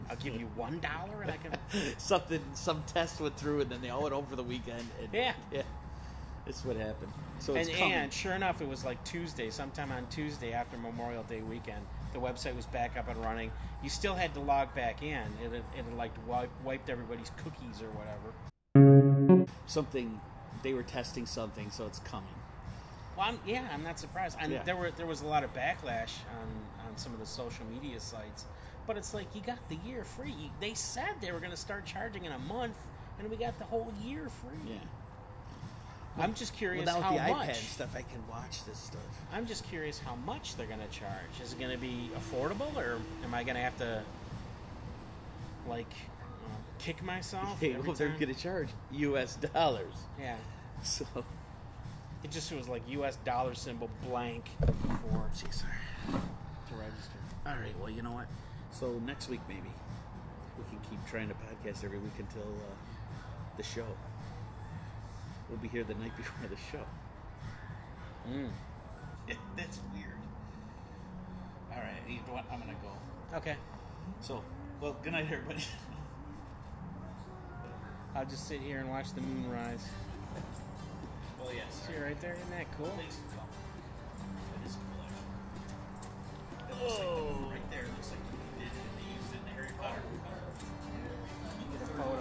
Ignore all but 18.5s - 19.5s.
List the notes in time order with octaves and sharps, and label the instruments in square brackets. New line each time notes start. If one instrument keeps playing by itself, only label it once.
[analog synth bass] C#3
F#3